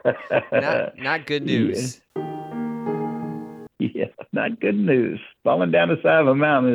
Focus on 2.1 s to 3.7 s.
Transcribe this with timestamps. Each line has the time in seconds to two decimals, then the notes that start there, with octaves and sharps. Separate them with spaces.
2.16 D#3 G4
2.51 A#3
2.86 D#3 G#4
3.22 D#3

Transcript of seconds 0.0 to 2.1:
not, not good news.